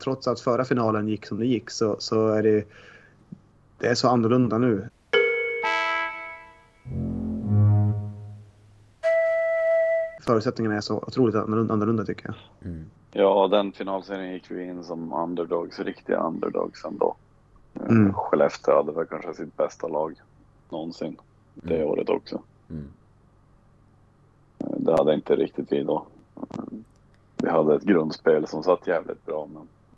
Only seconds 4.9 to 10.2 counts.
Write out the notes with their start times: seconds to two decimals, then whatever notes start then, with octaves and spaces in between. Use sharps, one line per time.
5.13 G#4 A#4 B4 C#7
5.64 E4 A5
6.88 F1
7.44 G#2
9.04 E5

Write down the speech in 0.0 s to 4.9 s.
Trots att förra finalen gick som det gick så, så är det, det är så annorlunda nu.